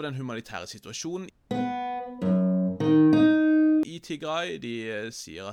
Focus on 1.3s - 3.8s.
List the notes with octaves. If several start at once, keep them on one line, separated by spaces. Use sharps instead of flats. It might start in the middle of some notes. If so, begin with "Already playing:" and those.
B3
F#2
D#3
D#4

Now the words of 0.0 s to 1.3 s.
den humanitære situasjonen